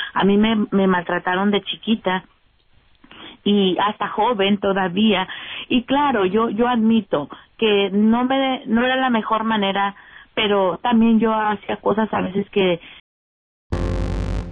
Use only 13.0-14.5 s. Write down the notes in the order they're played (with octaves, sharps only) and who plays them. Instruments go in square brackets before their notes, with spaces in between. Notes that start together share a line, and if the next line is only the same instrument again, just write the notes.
[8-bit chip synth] G1 [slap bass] F2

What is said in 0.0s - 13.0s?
A mí me, me maltrataron de chiquita y hasta joven todavía. Y claro, yo, yo admito que no me, no era la mejor manera, pero también yo hacía cosas a veces que